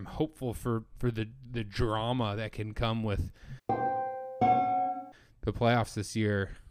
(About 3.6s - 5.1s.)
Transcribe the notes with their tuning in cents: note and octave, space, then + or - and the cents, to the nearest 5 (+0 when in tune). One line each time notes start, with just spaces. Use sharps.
C5 -10 G5 +0
C#4 -35 F#5 +0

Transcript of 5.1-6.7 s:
the playoffs this year